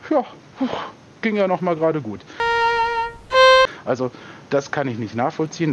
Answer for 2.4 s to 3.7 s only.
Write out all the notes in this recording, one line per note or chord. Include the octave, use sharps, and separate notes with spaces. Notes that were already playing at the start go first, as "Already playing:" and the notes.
Already playing: A#4
C5